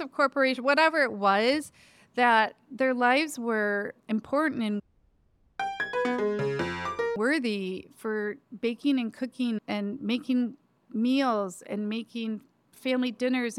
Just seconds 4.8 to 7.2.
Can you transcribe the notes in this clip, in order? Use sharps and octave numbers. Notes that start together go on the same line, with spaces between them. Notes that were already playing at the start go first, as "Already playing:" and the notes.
G5
G#6
B4
B3
G#3
C#3
F2
D6
A#4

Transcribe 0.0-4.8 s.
of corporations, whatever it was that their lives were important and